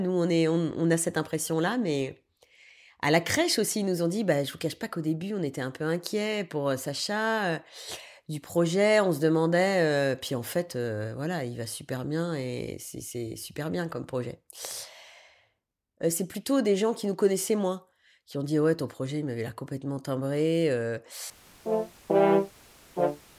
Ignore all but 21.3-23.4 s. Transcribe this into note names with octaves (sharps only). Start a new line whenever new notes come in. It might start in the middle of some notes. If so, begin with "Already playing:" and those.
F3 A3
E3 G3
D3 F3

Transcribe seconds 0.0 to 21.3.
Nous, on est, on, a cette impression-là, mais à la crèche aussi, ils nous ont dit, bah je vous cache pas qu'au début, on était un peu inquiets pour euh, Sacha, du projet, on se demandait, puis en fait, voilà, il va super bien et c'est super bien comme projet. C'est plutôt des gens qui nous connaissaient moins qui ont dit ouais ton projet il m'avait l'air complètement timbré euh,